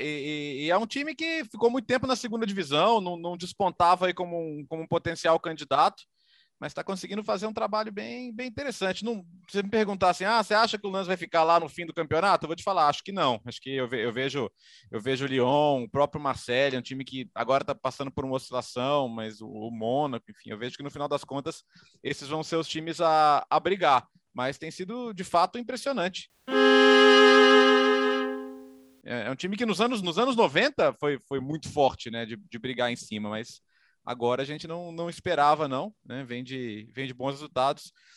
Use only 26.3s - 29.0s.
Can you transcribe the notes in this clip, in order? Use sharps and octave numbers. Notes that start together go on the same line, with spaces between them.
C4 G#4